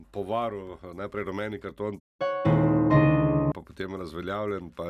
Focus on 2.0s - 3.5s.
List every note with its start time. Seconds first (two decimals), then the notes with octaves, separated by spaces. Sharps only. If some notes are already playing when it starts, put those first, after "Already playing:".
2.21 C#5 F#5
2.45 D#1 G#3 C4 E4
2.90 C#2 D3 D4 D#5 C6